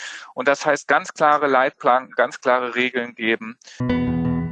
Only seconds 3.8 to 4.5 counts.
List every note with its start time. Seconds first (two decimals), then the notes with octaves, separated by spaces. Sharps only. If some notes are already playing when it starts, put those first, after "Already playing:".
Already playing: B2
3.89 E2 B3
4.07 E2
4.25 B2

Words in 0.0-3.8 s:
Und das heißt ganz klare Leitplanken, ganz klare Regeln geben